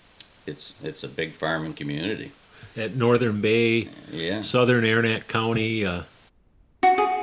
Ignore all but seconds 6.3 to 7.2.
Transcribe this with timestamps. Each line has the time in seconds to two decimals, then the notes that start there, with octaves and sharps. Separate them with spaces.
6.83 F#4
6.98 G#4